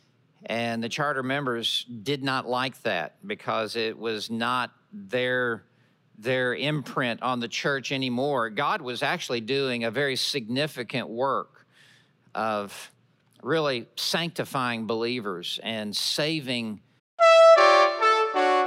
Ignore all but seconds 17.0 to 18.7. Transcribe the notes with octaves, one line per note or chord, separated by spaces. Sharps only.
E5
F4 G4 C#5 D5
A4
D4 F#4 C#5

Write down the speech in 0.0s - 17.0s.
And the charter members did not like that because it was not their their imprint on the church anymore. God was actually doing a very significant work of really sanctifying believers and saving